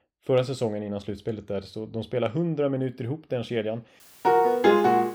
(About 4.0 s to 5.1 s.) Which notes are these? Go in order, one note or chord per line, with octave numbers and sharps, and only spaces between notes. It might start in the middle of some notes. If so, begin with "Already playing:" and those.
F3 F#4 A#4
B3
G#3 F4 G#4
A#2 F#4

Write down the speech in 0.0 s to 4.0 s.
förra säsongen innan slutspelet där. Så de spelade 100 minuter ihop den kedjan.